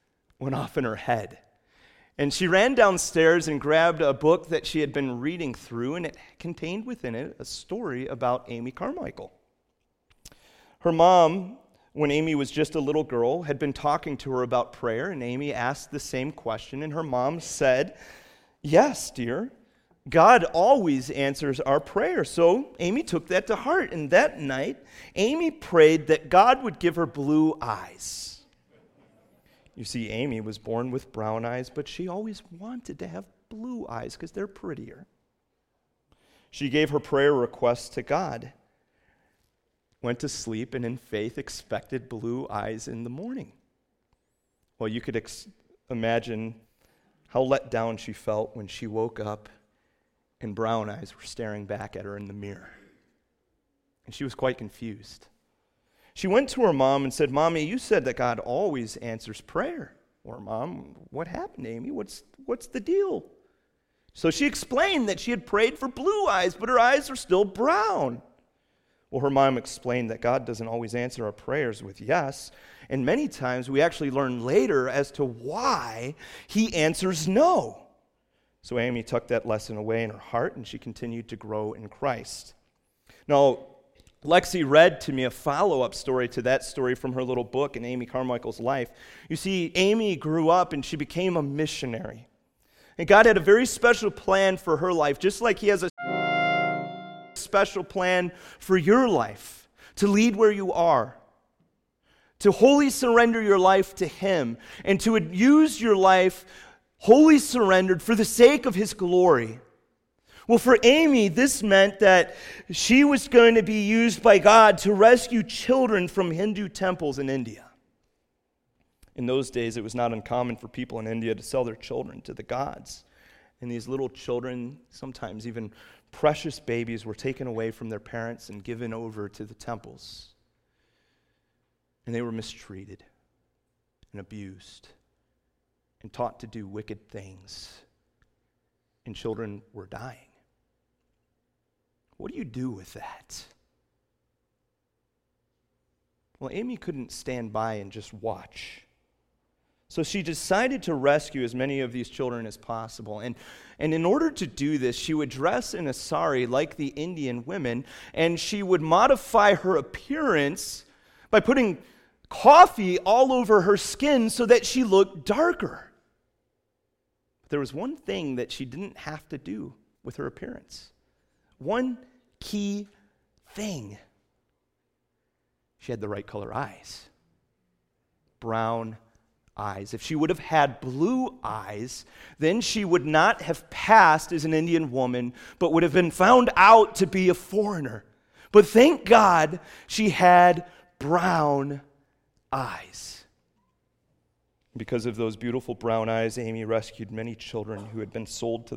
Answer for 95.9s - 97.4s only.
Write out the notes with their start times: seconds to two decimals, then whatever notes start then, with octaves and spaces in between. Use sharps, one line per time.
96.00 C3 D#3 F#3 C4 F5